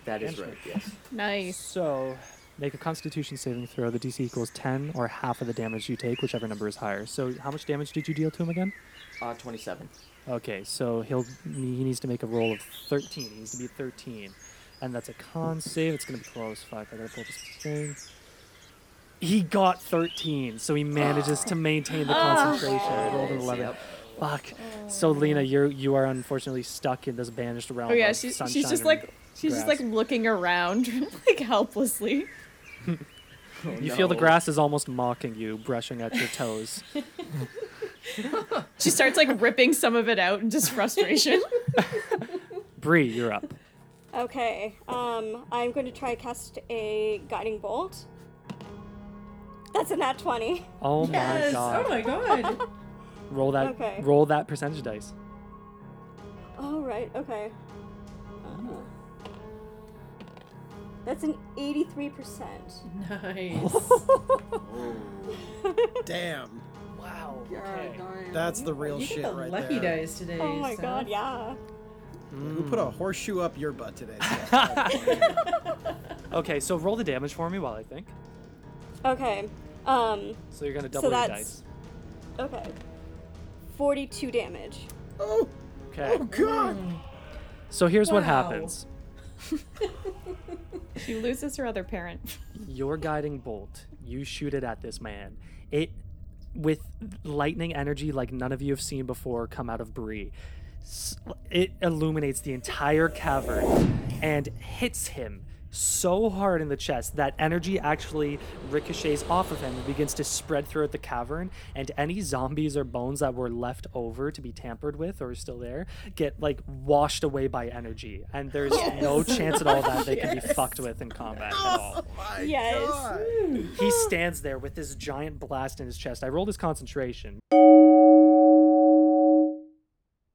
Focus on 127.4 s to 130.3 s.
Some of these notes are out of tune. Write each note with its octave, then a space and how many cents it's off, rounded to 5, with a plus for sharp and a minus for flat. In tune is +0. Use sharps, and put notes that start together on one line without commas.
D#4 +0 C#5 +15 F#5 +5